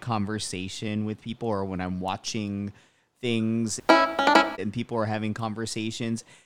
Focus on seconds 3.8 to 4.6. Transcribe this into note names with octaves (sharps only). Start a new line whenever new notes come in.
C#4 E4
C#4
D4
C#4 E4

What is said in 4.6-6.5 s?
and people are having conversations.